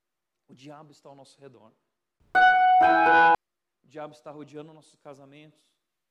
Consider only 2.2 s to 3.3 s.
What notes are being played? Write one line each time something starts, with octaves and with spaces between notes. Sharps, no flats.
F#5
E4 G5 G#5
B4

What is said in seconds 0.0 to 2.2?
O diabo está ao nosso redor.